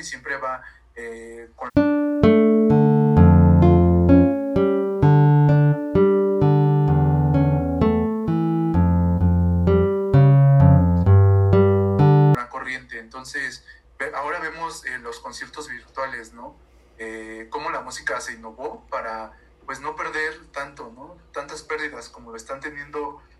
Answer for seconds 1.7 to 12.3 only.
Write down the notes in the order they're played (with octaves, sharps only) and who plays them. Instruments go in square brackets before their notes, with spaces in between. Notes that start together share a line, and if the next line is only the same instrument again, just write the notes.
[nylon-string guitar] D4
A3
D3
F2
F4
C#4
G3
D3
D4
G3
D3
E2
C#4
A3
E3
F2
F2
G3
C#3
F2
G2
G3
D3